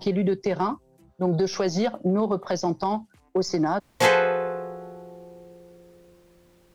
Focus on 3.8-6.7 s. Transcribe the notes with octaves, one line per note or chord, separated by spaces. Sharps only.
F3 F#4 G#4 A4 B4 C5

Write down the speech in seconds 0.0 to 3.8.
qu'élu de terrain, donc de choisir nos représentants au Sénat.